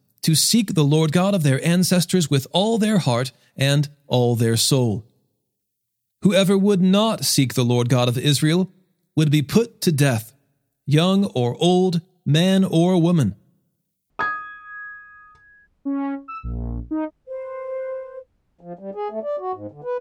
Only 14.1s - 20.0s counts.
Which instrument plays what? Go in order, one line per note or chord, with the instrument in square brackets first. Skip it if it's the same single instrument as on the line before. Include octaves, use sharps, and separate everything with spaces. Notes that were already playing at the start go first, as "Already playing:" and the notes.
[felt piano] D#6 G#6
[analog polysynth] C#4
E6
A#1
D#4
[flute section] B4 C5
[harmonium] F3
G3
G#4
A3
D5
F#4
G#2
D3
B4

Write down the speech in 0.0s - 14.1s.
to seek the Lord God of their ancestors with all their heart and all their soul. Whoever would not seek the Lord God of Israel would be put to death, young or old, man or woman.